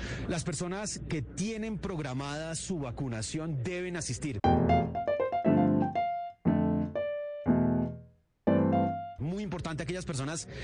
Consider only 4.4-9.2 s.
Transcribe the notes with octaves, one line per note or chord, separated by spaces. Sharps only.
F1 E2 B2 G5
F5
F5
D5
C5
F5
G2 D3 F3 A3 C4 E5
F5
G5
F5
F2 D3 A3
D5
E2 B2 A3
G2 E3 A3 C4 D5
F5